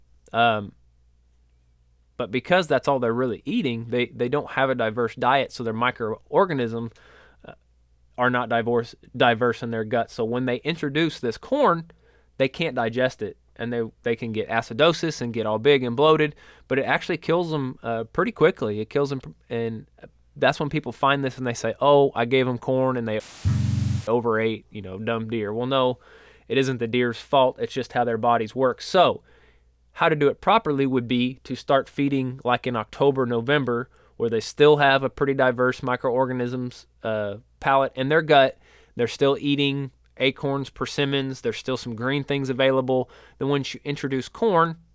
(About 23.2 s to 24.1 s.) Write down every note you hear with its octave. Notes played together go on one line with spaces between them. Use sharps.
F#2 A#2 C#3 G#3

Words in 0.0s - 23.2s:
Um, but because that's all they're really eating, they, they don't have a diverse diet, so their microorganisms uh, are not diverse diverse in their gut. So when they introduce this corn, they can't digest it, and they they can get acidosis and get all big and bloated. But it actually kills them uh, pretty quickly. It kills them, and that's when people find this and they say, "Oh, I gave them corn and they